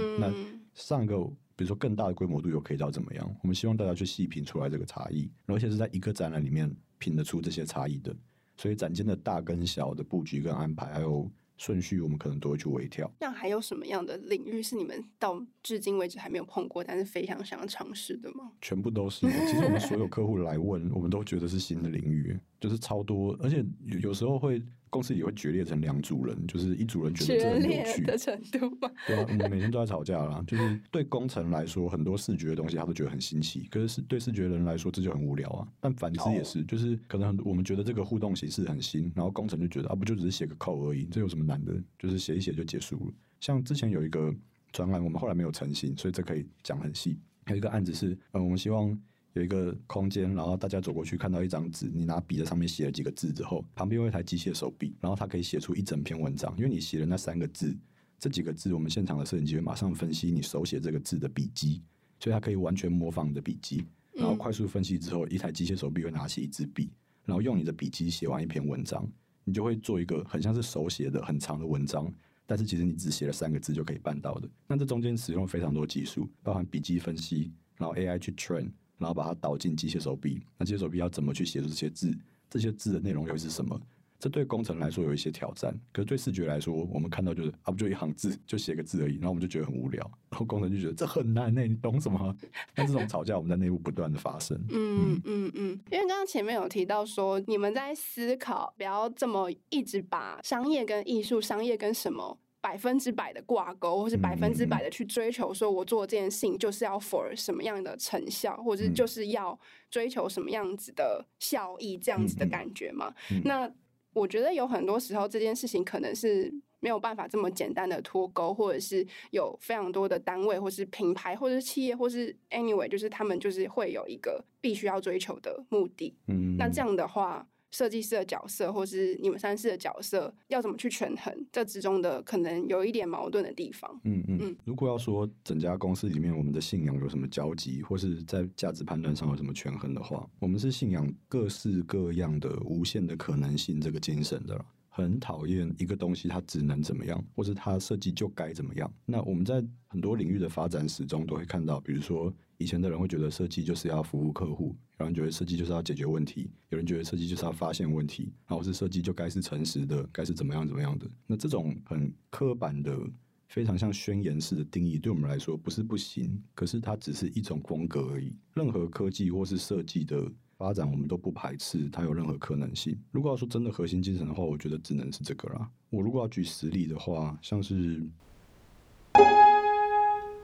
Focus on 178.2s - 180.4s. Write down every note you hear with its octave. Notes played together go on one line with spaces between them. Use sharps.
G#4 G#5